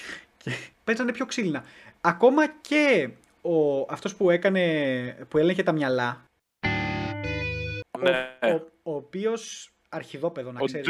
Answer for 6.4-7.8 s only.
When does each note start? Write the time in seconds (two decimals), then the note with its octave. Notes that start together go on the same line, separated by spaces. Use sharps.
6.65 D2 G#2 F#3 D4 E4 G5
7.24 D#2 B4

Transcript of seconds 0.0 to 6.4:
Και παίζανε πιο ξύλινα. Ακόμα και ο, αυτός που έκανε, που έλεγε τα μυαλά,